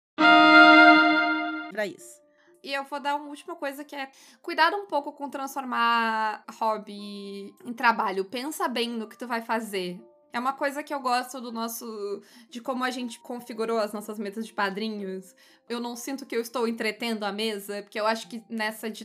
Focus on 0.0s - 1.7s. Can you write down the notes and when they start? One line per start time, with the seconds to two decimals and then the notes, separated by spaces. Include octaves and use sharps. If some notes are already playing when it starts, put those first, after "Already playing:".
0.19 D#4 F5